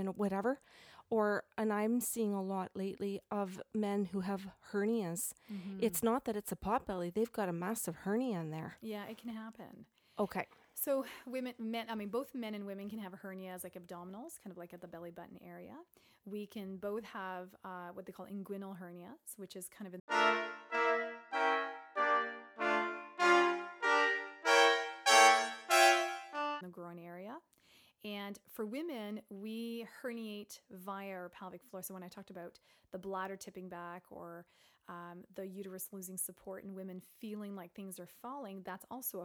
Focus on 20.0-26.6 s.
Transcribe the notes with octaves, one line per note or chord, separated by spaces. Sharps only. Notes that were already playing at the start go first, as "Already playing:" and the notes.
A3 D4 F4 A#4 E5
A#3 E4 A#4 E5
C#4 E4 A#4 E5 G5
A#3 D4 G4 D5
A3 D4 F4
G3 C#4 F4
D4 G4 A#4
E4 A#4 C#5 G5
A#3 E4 A4 C#5 G5
F4 C#5 E5 G5
D4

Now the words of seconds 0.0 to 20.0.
know whatever or and i'm seeing a lot lately of men who have hernias Mm-hmm. it's not that it's a pot belly they've got a massive hernia in there Yeah, it can happen. okay So women, men, I mean, both men and women can have hernias like abdominals, kind of like at the belly button area. We can both have uh, what they call inguinal hernias, which is kind of in